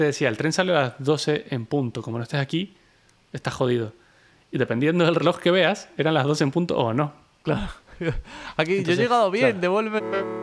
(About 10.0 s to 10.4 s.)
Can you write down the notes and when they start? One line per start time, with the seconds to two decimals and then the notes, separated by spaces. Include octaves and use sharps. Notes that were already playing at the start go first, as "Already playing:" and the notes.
Already playing: A2 F#3
10.11 G3